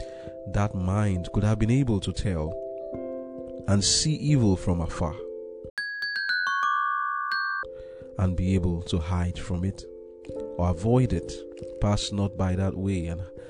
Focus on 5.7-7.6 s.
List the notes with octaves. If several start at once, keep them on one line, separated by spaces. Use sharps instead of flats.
G#6
G#6
G6
F#6
C#6
D6
G6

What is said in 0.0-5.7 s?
that mind could have been able to tell and see evil from afar